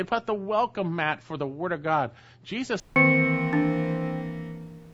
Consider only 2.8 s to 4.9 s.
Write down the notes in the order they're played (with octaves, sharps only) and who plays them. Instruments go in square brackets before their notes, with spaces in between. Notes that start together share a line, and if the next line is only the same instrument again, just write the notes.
[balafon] D#3 [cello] E3 A#3 [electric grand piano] C4 [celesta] C#7
[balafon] D4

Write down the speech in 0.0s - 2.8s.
put the welcome mat for the Word of God. Jesus